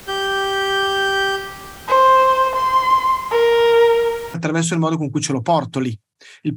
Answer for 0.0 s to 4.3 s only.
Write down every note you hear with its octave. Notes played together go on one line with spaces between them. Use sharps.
G4 G6
C5
C6
A#4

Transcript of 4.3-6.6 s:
attraverso il modo con cui ce lo porto lì. Il